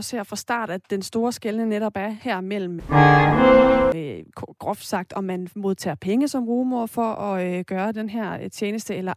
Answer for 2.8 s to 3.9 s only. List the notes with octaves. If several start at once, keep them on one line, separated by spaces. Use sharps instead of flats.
D3 D#3 G#4
E3 A#3 C4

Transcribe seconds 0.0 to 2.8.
også her fra start, at den store skældne netop er her mellem,